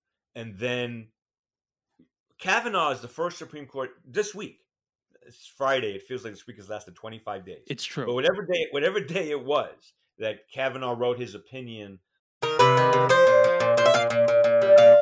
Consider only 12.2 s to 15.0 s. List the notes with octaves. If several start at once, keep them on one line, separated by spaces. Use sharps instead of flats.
D#3 A#4
C3 B4
D#3
C3
F3 C5
A#2
F3
A#2
A#2 C5
E5
A#2 F5
A#2
A#2
A#2
G3
A#2 F5